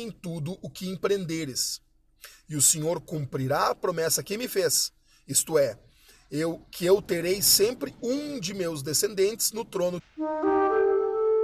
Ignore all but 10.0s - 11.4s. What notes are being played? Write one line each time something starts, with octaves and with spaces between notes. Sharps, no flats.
D#4
G4
A4
A4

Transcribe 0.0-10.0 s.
em tudo o que empreenderes. E o Senhor cumprirá a promessa que me fez, isto é, eu que eu terei sempre um de meus descendentes no trono